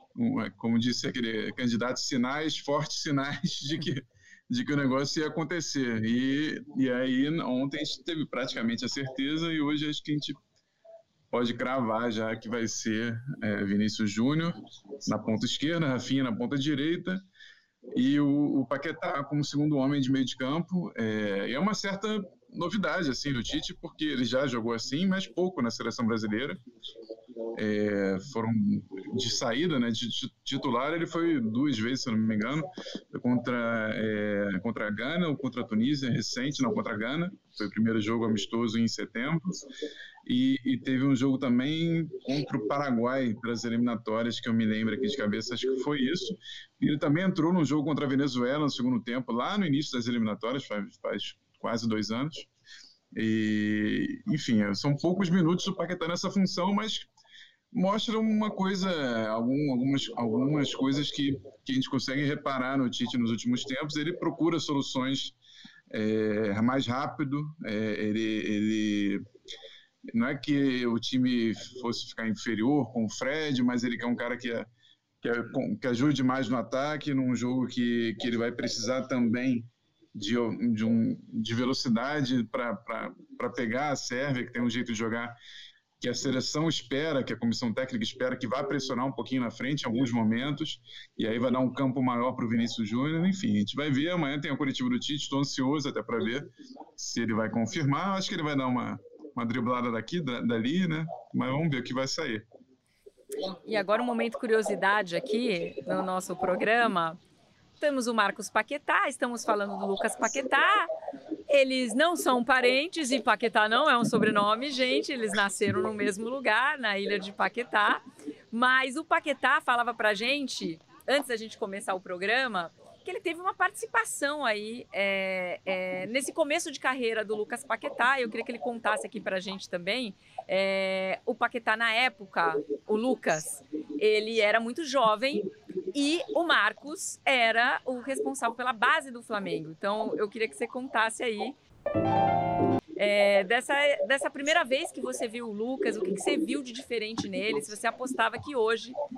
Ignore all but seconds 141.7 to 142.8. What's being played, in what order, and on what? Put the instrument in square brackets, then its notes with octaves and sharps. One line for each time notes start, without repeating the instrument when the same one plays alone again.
[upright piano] D5
[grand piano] A2 E3 G3 [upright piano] E5
[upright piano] G5
A5
G5
F5
[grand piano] A2 G3 C4 F4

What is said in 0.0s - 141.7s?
como disse aquele candidato, sinais, fortes sinais de que, de que o negócio ia acontecer. E, e aí, ontem a gente teve praticamente a certeza e hoje acho que a gente pode cravar já que vai ser é, Vinícius Júnior na ponta esquerda, Rafinha na ponta direita e o, o Paquetá como segundo homem de meio de campo. É, é uma certa novidade assim do Tite, porque ele já jogou assim, mas pouco na seleção brasileira. É, foram de saída, né, de titular, ele foi duas vezes, se não me engano, contra, é, contra a Gana ou contra a Tunísia, recente, não, contra a Gana, foi o primeiro jogo amistoso em setembro, e, e, teve um jogo também contra o Paraguai, pelas eliminatórias, que eu me lembro aqui de cabeça, acho que foi isso, e ele também entrou num jogo contra a Venezuela no segundo tempo, lá no início das eliminatórias, faz, faz quase dois anos, e, enfim, são poucos minutos o Paquetá nessa função, mas mostra uma coisa, algum, algumas, algumas coisas que, que a gente consegue reparar no Tite nos últimos tempos. Ele procura soluções é, mais rápido, é, ele, ele não é que o time fosse ficar inferior com o Fred, mas ele é um cara que, é, que, é, que ajude mais no ataque, num jogo que, que ele vai precisar também de, de, um, de velocidade para pegar a Sérvia, que tem um jeito de jogar que a seleção espera, que a comissão técnica espera que vá pressionar um pouquinho na frente em alguns momentos, e aí vai dar um campo maior para o Vinícius Júnior. Enfim, a gente vai ver. Amanhã tem a coletiva do Tite, estou ansioso até para ver se ele vai confirmar. Acho que ele vai dar uma, uma driblada daqui, dali, né? Mas vamos ver o que vai sair. E agora um momento curiosidade aqui no nosso programa. Temos o Marcos Paquetá, estamos falando do Lucas Paquetá. Eles não são parentes e Paquetá não é um sobrenome, gente. Eles nasceram no mesmo lugar, na ilha de Paquetá. Mas o Paquetá falava pra gente, antes da gente começar o programa, que ele teve uma participação aí é, é, nesse começo de carreira do Lucas Paquetá. Eu queria que ele contasse aqui pra gente também. É, o Paquetá, na época, o Lucas, ele era muito jovem E o Marcos era o responsável pela base do Flamengo. Então eu queria que você contasse aí